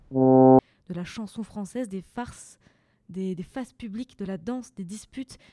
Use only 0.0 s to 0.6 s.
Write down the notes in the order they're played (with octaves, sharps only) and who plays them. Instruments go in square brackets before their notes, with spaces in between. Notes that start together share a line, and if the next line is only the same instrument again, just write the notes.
[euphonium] C3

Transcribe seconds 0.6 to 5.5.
De la chanson française, des farces, des, faces publiques, de la danse, des disputes,